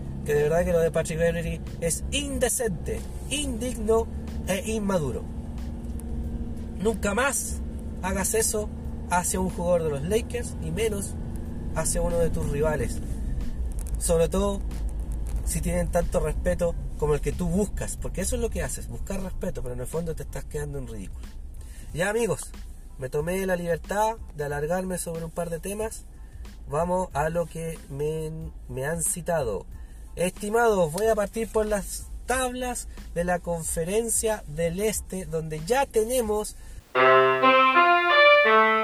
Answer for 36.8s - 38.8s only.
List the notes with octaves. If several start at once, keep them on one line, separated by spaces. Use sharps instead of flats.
C3
C4
F4
D5
A3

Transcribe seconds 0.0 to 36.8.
que de verdad que lo de Patrick Beverly es indecente, indigno e inmaduro. Nunca más hagas eso hacia un jugador de los Lakers y menos hacia uno de tus rivales. Sobre todo si tienen tanto respeto como el que tú buscas, porque eso es lo que haces, buscar respeto, pero en el fondo te estás quedando en ridículo. Ya amigos, me tomé la libertad de alargarme sobre un par de temas. Vamos a lo que me, me han citado. Estimados, voy a partir por las tablas de la conferencia del Este, donde ya tenemos